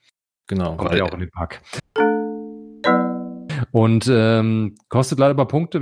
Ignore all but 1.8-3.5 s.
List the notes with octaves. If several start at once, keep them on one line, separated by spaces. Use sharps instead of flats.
A3 D4 A4
F#3 B3 E4 B4 D5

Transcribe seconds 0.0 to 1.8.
Genau. Kommt ja auch in den Pack.